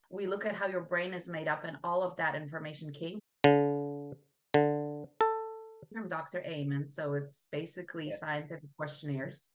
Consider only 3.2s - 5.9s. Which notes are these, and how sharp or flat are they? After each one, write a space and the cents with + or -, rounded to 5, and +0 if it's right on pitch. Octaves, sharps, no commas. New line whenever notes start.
D3 -40
D3 +0
A4 +10